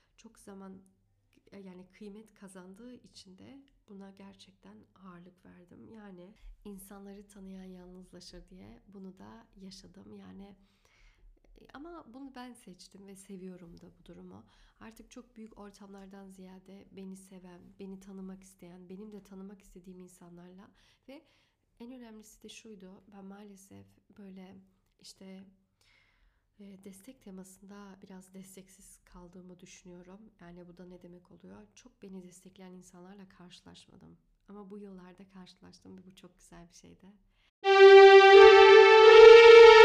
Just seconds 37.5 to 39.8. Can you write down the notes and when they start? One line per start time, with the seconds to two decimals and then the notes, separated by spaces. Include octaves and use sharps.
37.63 G4
38.32 A4
39.01 A#4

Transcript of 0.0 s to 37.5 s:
çok zaman yani kıymet kazandığı için de buna gerçekten ağırlık verdim. Yani insanları tanıyan yalnızlaşır diye bunu da yaşadım. Yani ama bunu ben seçtim ve seviyorum da bu durumu. Artık çok büyük ortamlardan ziyade beni seven, beni tanımak isteyen, benim de tanımak istediğim insanlarla ve en önemlisi de şuydu. Ben maalesef böyle işte destek temasında biraz desteksiz kaldığımı düşünüyorum. Yani bu da ne demek oluyor? Çok beni destekleyen insanlarla karşılaşmadım. Ama bu yıllarda karşılaştım ve bu çok güzel bir şeydi.